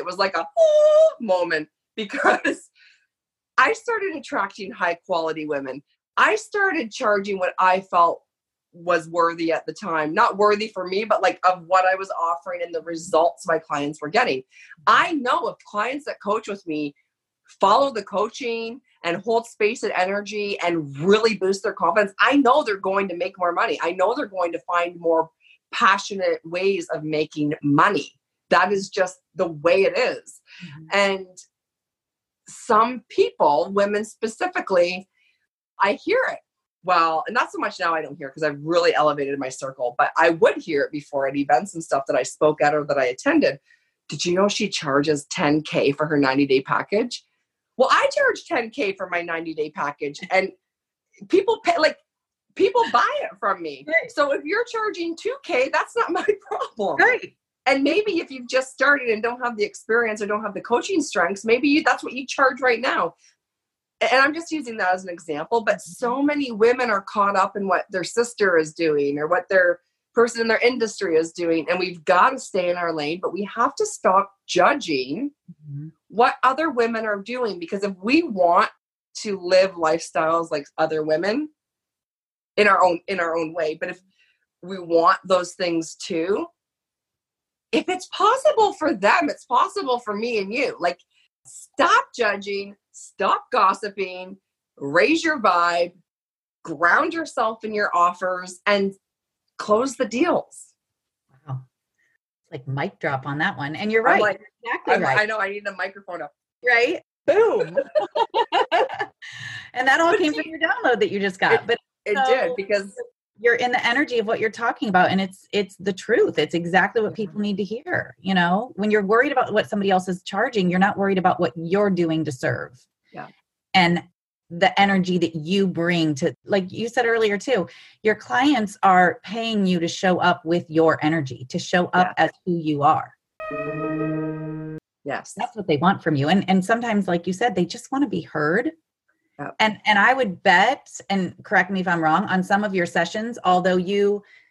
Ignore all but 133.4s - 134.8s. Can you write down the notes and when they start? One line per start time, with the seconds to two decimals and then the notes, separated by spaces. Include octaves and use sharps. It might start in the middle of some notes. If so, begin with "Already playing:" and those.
Already playing: D#5
133.51 D3
133.67 D#3
133.84 D#3
134.01 D#3